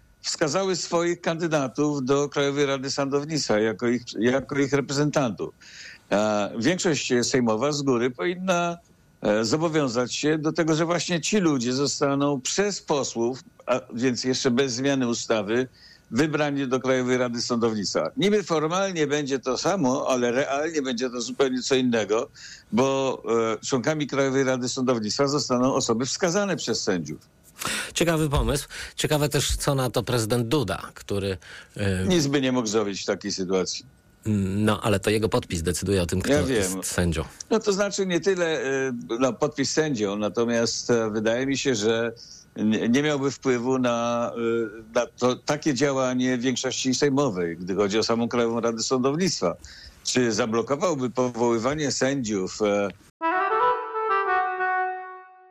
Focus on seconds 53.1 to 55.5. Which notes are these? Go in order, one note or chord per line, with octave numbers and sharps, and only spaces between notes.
E4
F#4
G4
A4
B4
A4
G4
F#4
F#4